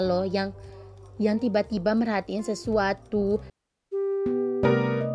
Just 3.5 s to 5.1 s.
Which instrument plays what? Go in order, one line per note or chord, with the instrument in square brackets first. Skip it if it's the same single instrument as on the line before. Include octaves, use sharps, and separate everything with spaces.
[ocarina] G4
[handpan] B3
[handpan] C3 A3 D5 [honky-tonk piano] G3 B3 A#4
[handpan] D#5